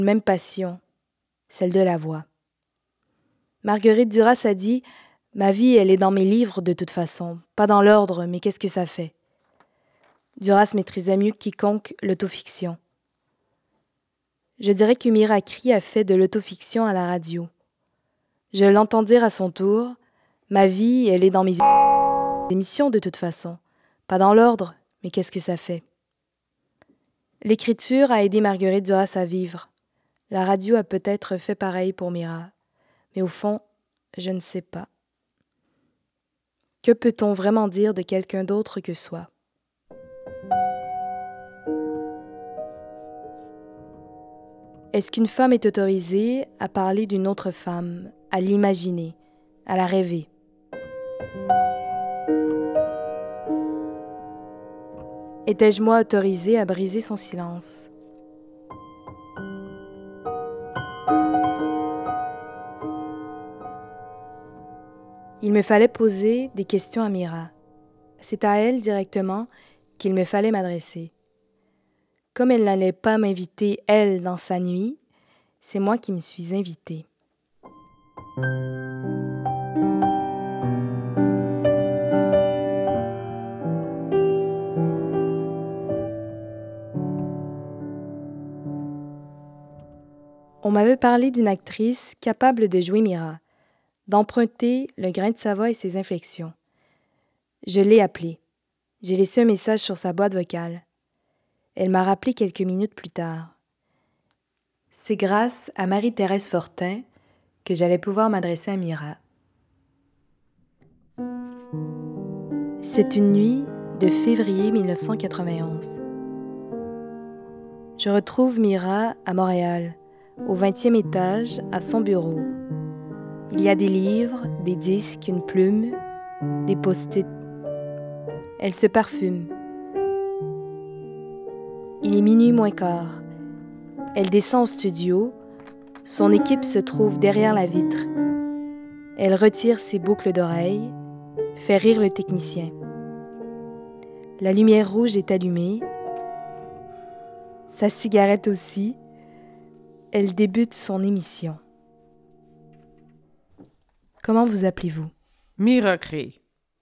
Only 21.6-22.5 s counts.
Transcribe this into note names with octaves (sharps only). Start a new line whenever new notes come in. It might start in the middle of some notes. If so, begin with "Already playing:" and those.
Already playing: E3 G#3 C#4 E4 F#4